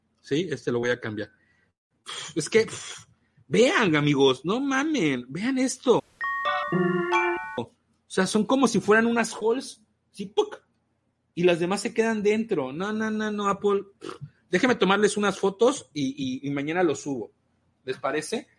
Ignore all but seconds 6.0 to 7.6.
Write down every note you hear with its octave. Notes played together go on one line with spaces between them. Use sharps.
C#6 A#6
D5 F#5 C6 D6 E6 F#6
E3 F#3 F4 F#4
F#5 A5 C#6 E6 F#6 D7